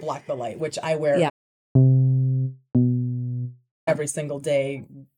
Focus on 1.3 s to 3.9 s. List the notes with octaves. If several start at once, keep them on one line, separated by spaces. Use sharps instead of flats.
C3
B2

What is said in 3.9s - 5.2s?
every single day